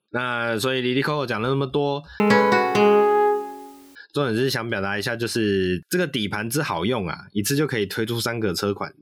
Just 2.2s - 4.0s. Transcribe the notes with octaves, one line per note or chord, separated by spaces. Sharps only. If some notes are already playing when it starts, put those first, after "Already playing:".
Already playing: G#3 A4
C#4 B4
F#4
G#3 G#4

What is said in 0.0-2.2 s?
那所以哩哩扣扣讲了那么多，